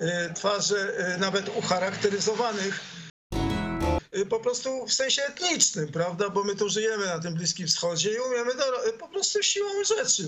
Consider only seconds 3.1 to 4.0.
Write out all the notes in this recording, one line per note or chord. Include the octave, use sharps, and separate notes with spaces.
G1 C#3 F#3 E4 F#5
E1 G#3 E5
D#2 D3 F3 A3